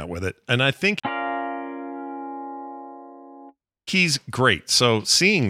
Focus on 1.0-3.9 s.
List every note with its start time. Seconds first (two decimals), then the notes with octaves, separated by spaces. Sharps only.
1.05 C#4 F4 A#4 D5 F5